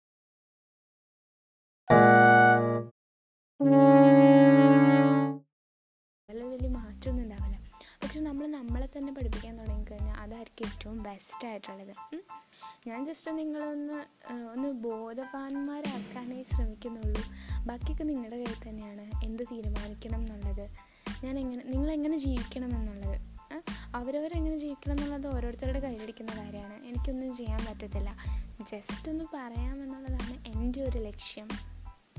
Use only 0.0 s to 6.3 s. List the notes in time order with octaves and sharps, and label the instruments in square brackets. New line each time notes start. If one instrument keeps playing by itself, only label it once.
[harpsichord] A#2 G#3 [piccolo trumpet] F#5
[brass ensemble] D3 C#4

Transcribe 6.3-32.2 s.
അല്ലെങ്കിൽ വലിയ മാറ്റമൊന്നും ഉണ്ടാവില്ല. പക്ഷെ നമ്മൾ നമ്മളെ തന്നെ പഠിപ്പിക്കാൻ തുടങ്ങിക്കഴിഞ്ഞാൽ അതായിരിക്കും ഏറ്റവും ബെസ്റ്റ് ആയിട്ടുള്ളത്. ഞാൻ ജസ്റ്റ് നിങ്ങളൊന്ന് ഒന്ന് ബോധവാന്മാരാക്കാനേ ശ്രമിക്കുന്നുള്ളൂ. ബാക്കിയൊക്കെ നിങ്ങളുടെ കയ്യിൽ തന്നെയാണ്. എന്ത് തീരുമാനിക്കണം എന്നുള്ളത്. ഞാൻ എങ്ങനെ നിങ്ങൾ എങ്ങനെ ജീവിക്കണം എന്നുള്ളത്. അവരവരെങ്ങനെ ജീവിക്കണം എന്നുള്ളത് ഓരോരുത്തരുടെ കയ്യിലിരിക്കുന്ന കാര്യമാണ്. എനിക്കൊന്നും ചെയ്യാൻ പറ്റത്തില്ല. ജസ്റ്റ് ഒന്ന് പറയാമെന്നുള്ളതാണ് എന്റെ ഒരു ലക്ഷ്യം.